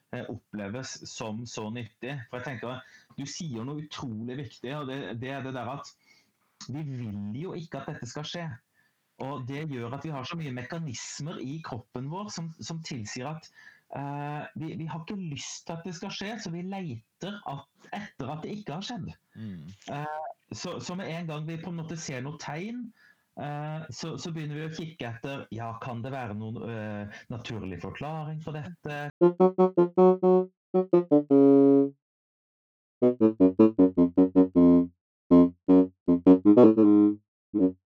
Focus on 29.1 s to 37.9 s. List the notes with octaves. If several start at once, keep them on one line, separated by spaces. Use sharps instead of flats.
F3
F#3
F#3
F3
F#3
F#3
F#3
F3
D3
C#3
B2
A2
F#2
A2
F#2
F2
F#2
F#2
F2
F2
F#2
F2
F#2
G#2
B2
A2
A2
G#2
G#2
F#2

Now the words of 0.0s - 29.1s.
oppleves som så nyttig. For jeg tenker du sier noe utrolig viktig, og det, det, er det der at vi vil jo ikke at dette skal skje. Og det gjør at vi har så mye mekanismer i kroppen vår som, som tilsier at uh, vi, vi, har ikke lyst til at det skal skje, så vi leter at, etter at det ikke har skjedd. Mm. Uh, så, så, med en gang vi på en måte ser noe tegn, uh, så, så, begynner vi å kikke etter ja, kan det være noen naturlig forklaring på dette.